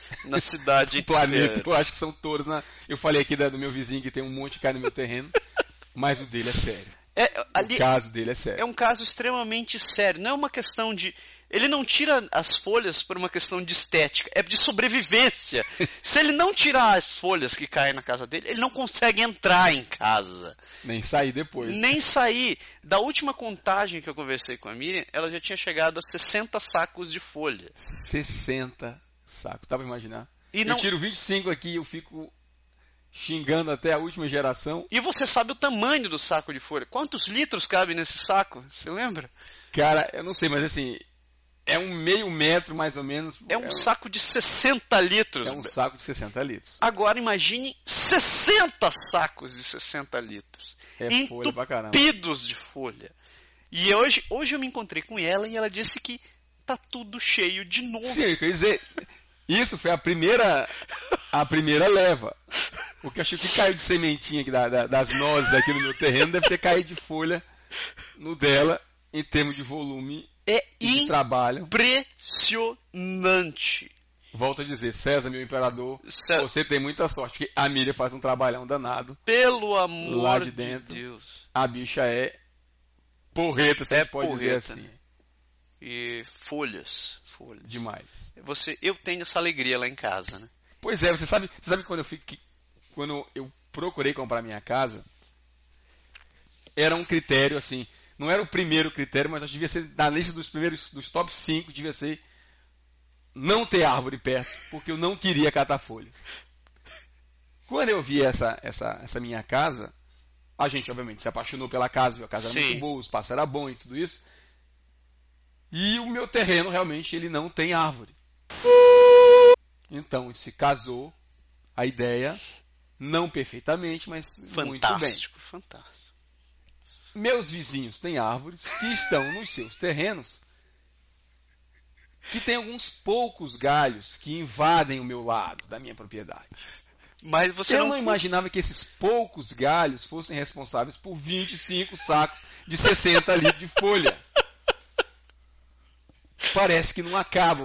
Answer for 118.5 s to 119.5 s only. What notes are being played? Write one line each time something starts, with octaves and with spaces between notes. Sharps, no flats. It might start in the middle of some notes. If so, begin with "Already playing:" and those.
B4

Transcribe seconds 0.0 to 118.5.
na cidade O planeta, eu acho que são todos na. Eu falei aqui da- do meu vizinho que tem um monte de cara no meu terreno, mas o dele é sério. É, ali, O caso dele é sério. é um caso extremamente sério. Não é uma questão de. Ele não tira as folhas por uma questão de estética, é de sobrevivência. Se ele não tirar as folhas que caem na casa dele, ele não consegue entrar em casa. Nem sair depois. Nem sair. Da última contagem que eu conversei com a Miriam, ela já tinha chegado a 60 sacos de folha. 60 sacos, dá pra imaginar? E não- Eu tiro 25 aqui e eu fico xingando até a última geração. E você sabe o tamanho do saco de folha. Quantos litros cabe nesse saco? Você lembra? Cara, eu não sei, mas assim, é um meio metro mais ou menos. É um saco de 60 litros. É um saco de 60 litros. Agora imagine 60 sacos de 60 litros. É folha pra caramba. entupidos de folha. E hoje, hoje eu me encontrei com ela e ela disse que tá tudo cheio de novo. Sim, eu queria dizer, isso foi a primeira a primeira leva. O que eu acho que caiu de sementinha aqui da- da- das nozes aqui no meu terreno deve ter caído de folha no dela em termos de volume É de impressionante. Volto a dizer, César, meu imperador, Cé- você tem muita sorte, porque a Miriam faz um trabalhão danado. Pelo amor Lá de de, dentro. Deus. A bicha é porreta, se a É gente pode dizer porreta, assim. né? E folhas, folhas. Demais. Você, eu tenho essa alegria lá em casa, né? Pois é, você sabe, você sabe quando eu fui, que- quando eu procurei comprar minha casa, era um critério assim, não era o primeiro critério, mas acho que devia ser na lista dos primeiros, dos top 5, devia ser não ter árvore perto, porque eu não queria catar folhas. Quando eu vi essa, essa, essa minha casa, a gente obviamente se apaixonou pela casa, viu a casa era Sim. muito boa, o espaço era bom e tudo isso. E o meu terreno realmente ele não tem árvore.